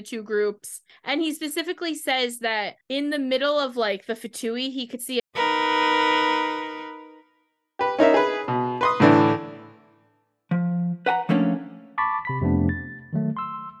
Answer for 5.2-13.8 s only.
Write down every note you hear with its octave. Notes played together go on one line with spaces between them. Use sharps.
D#4 A#4 B4
G4 B4
C#4 D#4 A#4 E5
G#4 B4
B2
B4 C6 D#6
A2 D3 E3 D4
F3
B4 F#5 G#5 A#5
F3 A3 A#3 C#4 D4
A5 B5 C#6 D6 A6 B6
C3 B5 B6
F2 C3 F3 A3 B3 D4
A6
D#3 F#3 A3
C6 E6